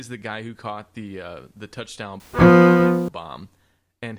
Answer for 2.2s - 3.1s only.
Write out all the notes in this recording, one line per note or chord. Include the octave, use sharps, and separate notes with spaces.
F3 B3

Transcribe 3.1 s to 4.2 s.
bomb and